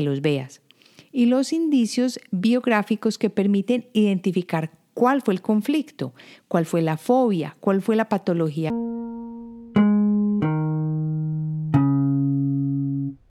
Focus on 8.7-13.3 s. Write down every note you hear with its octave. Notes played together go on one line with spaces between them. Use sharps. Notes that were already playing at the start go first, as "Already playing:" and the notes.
Already playing: A#3
G#3
D#3
C#3